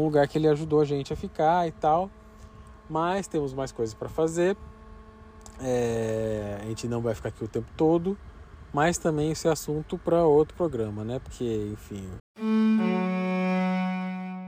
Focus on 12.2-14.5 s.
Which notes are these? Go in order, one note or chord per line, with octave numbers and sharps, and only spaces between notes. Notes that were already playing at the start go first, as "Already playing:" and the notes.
A3
F#3